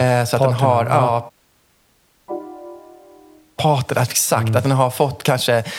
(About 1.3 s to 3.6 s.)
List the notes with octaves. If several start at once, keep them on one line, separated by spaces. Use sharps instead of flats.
D#4 F4 G4 D5 F#5 B5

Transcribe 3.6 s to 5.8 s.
Mm. ja, exakt. Att den har fått kanske